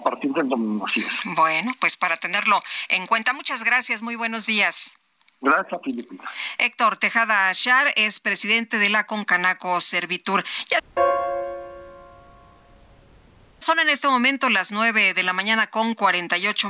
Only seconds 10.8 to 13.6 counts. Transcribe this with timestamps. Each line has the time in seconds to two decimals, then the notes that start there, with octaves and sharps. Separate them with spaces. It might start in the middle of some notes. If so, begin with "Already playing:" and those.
10.97 F4 C5 C#5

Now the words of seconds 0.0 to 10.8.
partir del domingo, sí. Bueno, pues para tenerlo en cuenta, muchas gracias, muy buenos días. Gracias, Héctor Tejada Ashar es presidente de la Concanaco Servitur. Ya